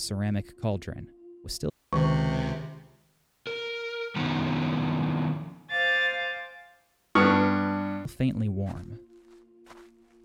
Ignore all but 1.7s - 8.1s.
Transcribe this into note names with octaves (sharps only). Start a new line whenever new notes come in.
C#2 C3 D#3
A#4
D#3 F3 B3 C#4 D#4
C5 F5 G#5 D6 A6
G2 B3 D4 C#6 F6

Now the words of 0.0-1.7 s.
ceramic cauldron was still